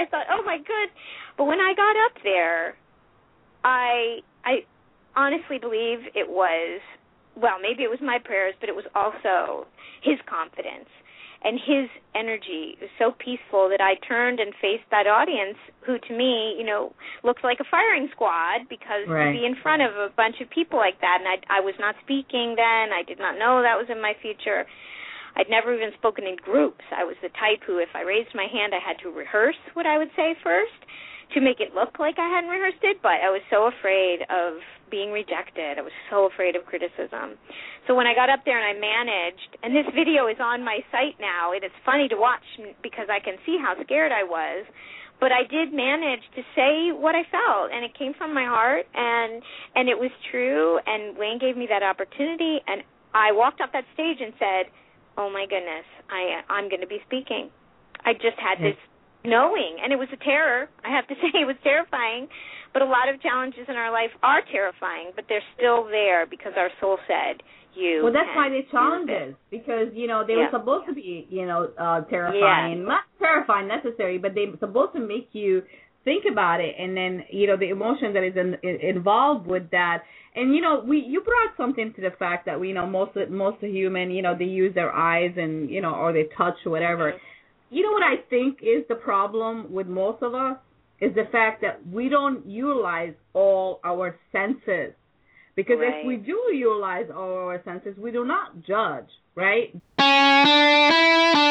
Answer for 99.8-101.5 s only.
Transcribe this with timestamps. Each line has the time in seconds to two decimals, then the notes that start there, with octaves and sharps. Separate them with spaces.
99.99 C#4
100.45 D4
100.90 E4
101.35 D4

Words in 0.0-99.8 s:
I thought, "Oh my good." But when I got up there, I I honestly believe it was well, maybe it was my prayers, but it was also his confidence and his energy was so peaceful that I turned and faced that audience who to me, you know, looked like a firing squad because right. to be in front of a bunch of people like that and I I was not speaking then, I did not know that was in my future. I'd never even spoken in groups. I was the type who if I raised my hand I had to rehearse what I would say first to make it look like I hadn't rehearsed it, but I was so afraid of being rejected. I was so afraid of criticism. So when I got up there and I managed, and this video is on my site now, it is funny to watch because I can see how scared I was. But I did manage to say what I felt, and it came from my heart, and and it was true. And Wayne gave me that opportunity, and I walked off that stage and said, "Oh my goodness, I I'm going to be speaking." I just had hmm. this knowing. And it was a terror i have to say it was terrifying. But a lot of challenges in our life are terrifying but they're still there because our soul said you well that's why they challenges because you know they yeah. were supposed to be you know uh terrifying. Yeah. not terrifying necessary but they were supposed to make you think about it. And then you know the emotion that is in, in, involved with that. And you know we you brought something to the fact that we you know most most human you know they use their eyes and you know or they touch whatever. Mm-hmm you know what I think is the problem with most of us is the fact that we don't utilize all our senses. Because right. if we do utilize all our senses, we do not judge, right?